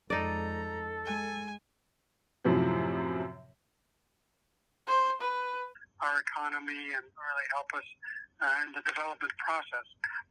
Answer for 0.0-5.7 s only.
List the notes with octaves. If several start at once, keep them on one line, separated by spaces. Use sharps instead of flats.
F2 G#3 D#4 A4 D5 A#5
G#3 G#5
F#2 A2 C3 F3 F#3
C5
B4